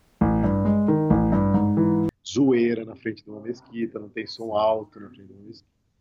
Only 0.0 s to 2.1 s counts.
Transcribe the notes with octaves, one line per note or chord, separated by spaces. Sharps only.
A1
G2
G#3
D#3
A1
G2
G#2
E3